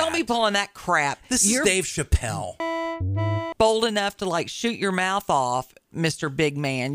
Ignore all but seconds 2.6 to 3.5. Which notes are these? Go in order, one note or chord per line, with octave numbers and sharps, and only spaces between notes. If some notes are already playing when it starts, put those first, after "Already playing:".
Already playing: E4
F#2
G2
G#2 E4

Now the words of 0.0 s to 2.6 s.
Don't be pulling that crap. This You're is Dave Chappelle.